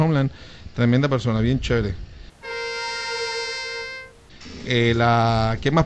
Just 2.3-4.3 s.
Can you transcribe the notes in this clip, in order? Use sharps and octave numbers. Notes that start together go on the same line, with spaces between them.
A#4 C5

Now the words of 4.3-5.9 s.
Eh, la, ¿Qué más